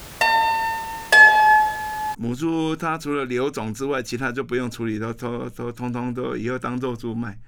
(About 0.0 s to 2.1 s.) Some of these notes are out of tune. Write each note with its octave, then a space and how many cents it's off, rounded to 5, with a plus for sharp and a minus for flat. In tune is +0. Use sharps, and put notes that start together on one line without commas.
A5 +45
A5 -45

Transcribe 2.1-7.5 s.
母猪它除了留种之外，其他就不用处理，都都都通通都以后当肉猪卖。